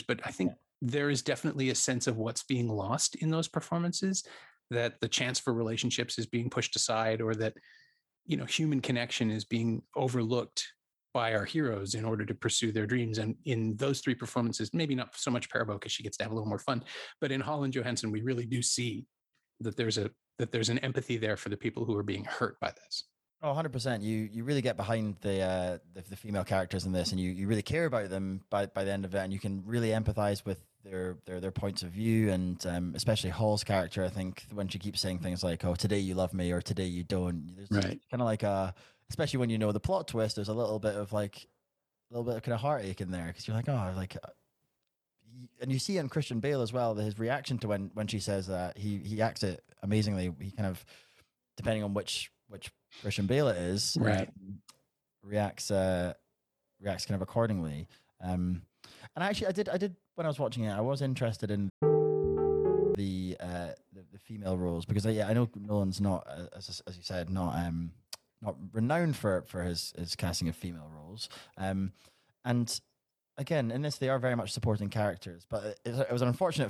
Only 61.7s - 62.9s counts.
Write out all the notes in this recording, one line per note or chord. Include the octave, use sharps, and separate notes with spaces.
D#3 G4 A4
D#2
G4 A4
F#3 F#4 G#4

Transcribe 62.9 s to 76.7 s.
the uh, the, the female roles because uh, yeah, I know Nolan's not uh, as as you said not um not renowned for for his his casting of female roles. Um, and again, in this, they are very much supporting characters, but it, it was an unfortunate